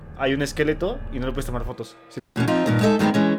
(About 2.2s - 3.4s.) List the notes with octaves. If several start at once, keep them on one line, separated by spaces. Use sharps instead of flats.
E2 B2 A#3 C#4
F3 C4 D#4 F4
G2 A#2 D#3
G#3 D#4 A4 E5
G2 D#3 G#3 B3 C4
E3 G#3 C#4